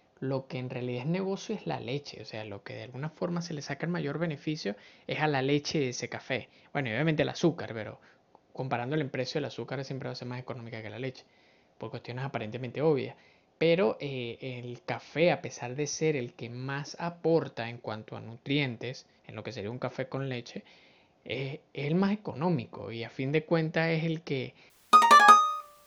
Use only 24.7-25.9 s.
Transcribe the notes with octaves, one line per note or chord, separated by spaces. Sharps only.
D#6
A#5
D5
G#5
D#6